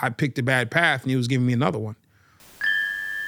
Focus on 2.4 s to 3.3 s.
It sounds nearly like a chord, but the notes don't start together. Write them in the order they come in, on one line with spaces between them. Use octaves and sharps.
G#6 A6 G7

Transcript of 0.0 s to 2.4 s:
I picked a bad path and He was giving me another one.